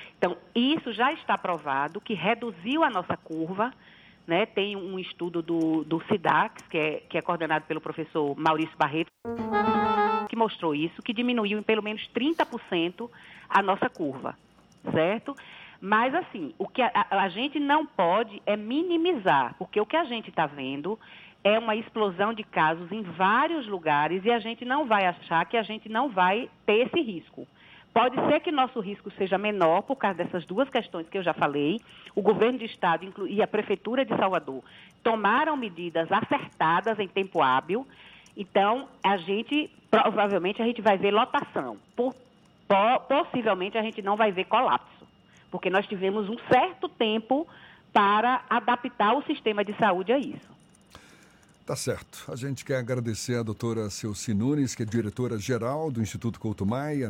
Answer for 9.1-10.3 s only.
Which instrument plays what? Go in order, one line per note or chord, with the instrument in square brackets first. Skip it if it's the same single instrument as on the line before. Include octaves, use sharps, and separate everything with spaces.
[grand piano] A#3
A3
[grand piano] G#3 [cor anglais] G#4
[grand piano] A3 [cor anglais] A4
[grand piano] A3 [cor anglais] G#4
[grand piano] G#3 [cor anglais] A4
[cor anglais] G#4
A4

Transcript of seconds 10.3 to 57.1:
que mostrou isso, que diminuiu em pelo menos 30% a nossa curva, certo? Mas, assim, o que a, a, gente não pode é minimizar, porque o que a gente está vendo é uma explosão de casos em vários lugares e a gente não vai achar que a gente não vai ter esse risco. Pode ser que nosso risco seja menor por causa dessas duas questões que eu já falei. O governo de estado e a prefeitura de Salvador tomaram medidas acertadas em tempo hábil. Então, a gente provavelmente a gente vai ver lotação. Por, possivelmente a gente não vai ver colapso, porque nós tivemos um certo tempo para adaptar o sistema de saúde a isso. Tá certo. A gente quer agradecer a doutora Celci Nunes, que é diretora-geral do Instituto Couto Maia,